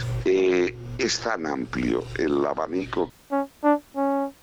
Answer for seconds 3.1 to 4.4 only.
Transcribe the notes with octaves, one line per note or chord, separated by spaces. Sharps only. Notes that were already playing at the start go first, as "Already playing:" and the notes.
C#4
D4
C#4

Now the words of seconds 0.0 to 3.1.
eh, es tan amplio el abanico